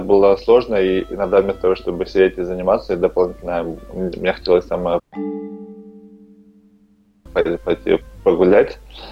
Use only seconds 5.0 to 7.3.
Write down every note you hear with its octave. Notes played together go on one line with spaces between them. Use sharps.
G3 G#3 D4 A4